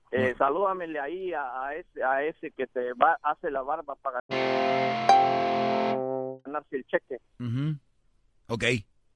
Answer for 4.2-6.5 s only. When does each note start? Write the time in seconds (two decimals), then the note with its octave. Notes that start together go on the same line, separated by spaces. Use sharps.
4.31 C3 A3 F4
5.09 C3 G5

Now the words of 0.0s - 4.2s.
Eh, salúdamele ahí a, a ese, a ese que te va, hace la barba para